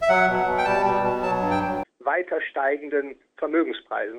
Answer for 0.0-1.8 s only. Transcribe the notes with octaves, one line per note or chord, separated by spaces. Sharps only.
E5
F#3 F#5
B2
B2
G5
G3 A5
B2
B2
F#3 A5
G2
G5